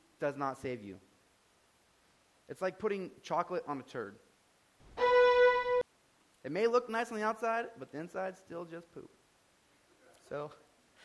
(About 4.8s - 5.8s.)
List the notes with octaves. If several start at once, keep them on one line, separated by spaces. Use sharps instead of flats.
B4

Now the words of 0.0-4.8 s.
does not save you. It's like putting chocolate on a turd.